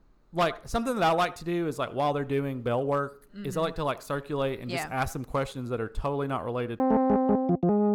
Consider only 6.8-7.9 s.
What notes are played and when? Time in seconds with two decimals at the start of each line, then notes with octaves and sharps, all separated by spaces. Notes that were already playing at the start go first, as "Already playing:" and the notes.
Already playing: C4
6.90 A3
7.10 G#3
7.29 G#3
7.49 F3
7.63 F3
7.69 G#3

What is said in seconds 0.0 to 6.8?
like something that I like to do is like while they're doing bell work is I like to like circulate and just ask them questions that are totally not related